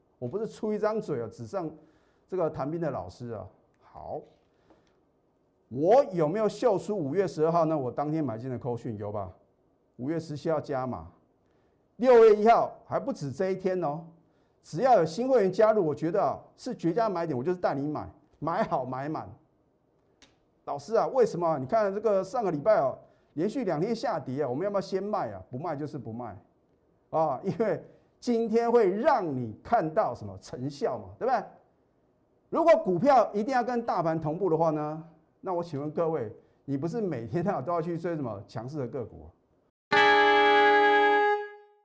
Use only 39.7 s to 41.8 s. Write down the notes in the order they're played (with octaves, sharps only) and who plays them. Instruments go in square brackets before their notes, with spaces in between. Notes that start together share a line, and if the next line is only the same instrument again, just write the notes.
[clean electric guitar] D4 E4 [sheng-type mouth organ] G#4